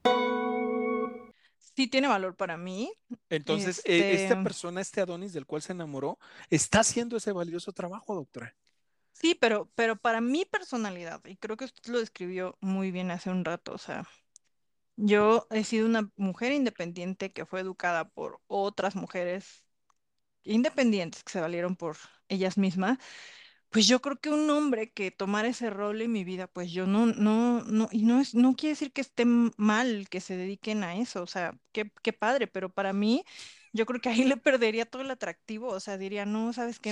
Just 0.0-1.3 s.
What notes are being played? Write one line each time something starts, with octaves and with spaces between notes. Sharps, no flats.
A3 B3 B4 F#5 C#6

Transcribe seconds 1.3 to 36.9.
Sí tiene valor para mí. Entonces, e- Este, esta persona, este Adonis del cual se enamoró, está haciendo ese valioso trabajo, doctora. sí, pero, pero para mi personalidad, y creo que usted lo describió muy bien hace un rato, o sea, yo he sido una mujer independiente que fue educada por otras mujeres independientes que se valieron por ellas mismas. Pues yo creo que un hombre que tomara ese rol en mi vida, pues yo no, no, no, y no es, no quiere decir que esté mal que se dediquen a eso, o sea, qué, qué padre, pero para mí, yo creo que ahí le perdería todo el atractivo, o sea, diría, no, ¿sabes qué?